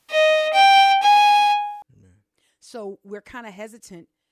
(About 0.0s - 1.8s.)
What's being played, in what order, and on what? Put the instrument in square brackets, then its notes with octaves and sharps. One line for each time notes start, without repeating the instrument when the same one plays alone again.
[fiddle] D#5
G5
G#5